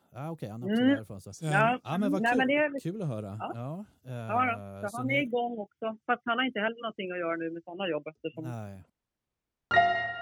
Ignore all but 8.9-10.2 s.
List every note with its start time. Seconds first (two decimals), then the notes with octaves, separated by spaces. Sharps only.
9.71 F6
9.74 A#6
9.76 F5